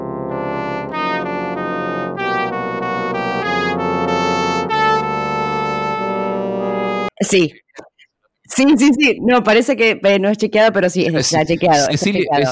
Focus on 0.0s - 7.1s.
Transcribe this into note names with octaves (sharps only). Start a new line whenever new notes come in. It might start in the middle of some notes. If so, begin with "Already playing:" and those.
Already playing: C#2 C3 F3
D4
F#1 F#2 C#3 F3 D#4
D4
D#4
C2 B2 F#3 A#3 G4
F#4
F#4
G4
F2 C#3 F#3 A#3 G#4
A4
A4
D2 D3 G3 A#3 A4
A4
B1 B2 G3 A#3
G#4